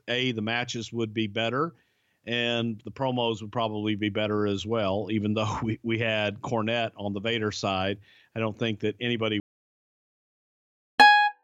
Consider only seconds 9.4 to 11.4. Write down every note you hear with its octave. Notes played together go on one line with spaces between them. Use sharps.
G#5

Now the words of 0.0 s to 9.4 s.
A, the matches would be better and the promos would probably be better as well. Even though we, we had Cornette on the Vader side, I don't think that anybody